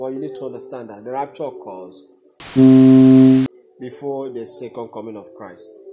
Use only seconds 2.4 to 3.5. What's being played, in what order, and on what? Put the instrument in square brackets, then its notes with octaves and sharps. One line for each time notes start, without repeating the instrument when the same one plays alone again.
[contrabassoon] C3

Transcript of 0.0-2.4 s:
But you need to understand that the rapture occurs